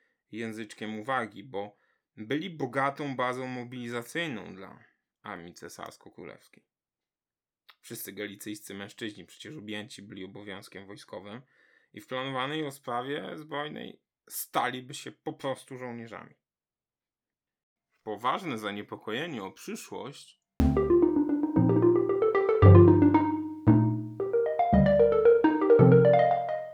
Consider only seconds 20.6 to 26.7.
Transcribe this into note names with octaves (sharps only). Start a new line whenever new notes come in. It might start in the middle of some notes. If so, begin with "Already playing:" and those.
Already playing: D2 D3 A3 C4
G4
F4
D#4
D4
D4
D#4
A#2 F3 C4 D#4
G4
D#4
F4
G4
G4
A4
G4
A4
G2 D3 F3 G4
F4
D#4
D4
D#4
A#2 A3 D4 D#4
G4
A#4
D#5
F5
D2 D3 G3 D#5
D5
A#4
A4
A#4
D#4
G4
A#4
C3 F3 C4 A4
A#4
D5
F5
D#5
F5
D#5